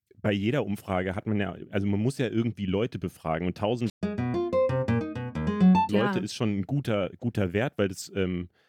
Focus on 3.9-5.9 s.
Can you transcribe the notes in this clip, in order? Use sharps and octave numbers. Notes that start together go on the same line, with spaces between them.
G#3
B2
F4
C5
C3
A#2
D#4
B2
D#2
G#3
F#3
A5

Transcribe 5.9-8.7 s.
Klar. Leute ist schon ein guter, guter Wert, weil das, ähm,